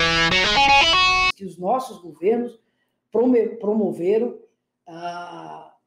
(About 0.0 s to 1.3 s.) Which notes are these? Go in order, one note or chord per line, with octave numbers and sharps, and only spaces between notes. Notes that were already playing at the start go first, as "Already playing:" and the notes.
Already playing: E3
F#3
G#3
C#4
C#4
E4
F#4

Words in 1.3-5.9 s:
que os nossos governos promoveram ah,